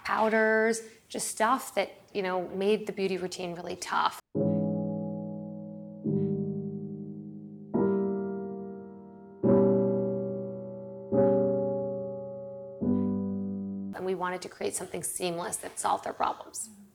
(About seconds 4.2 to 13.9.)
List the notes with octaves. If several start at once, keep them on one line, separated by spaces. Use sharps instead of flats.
G#2 E3 G#3 C#4
G#2 D#3 G3
G3 A#3 E4 A#4
B2 G3 C#4 E4
B2 G3 C#4 G#4
G2 G3 B3 G4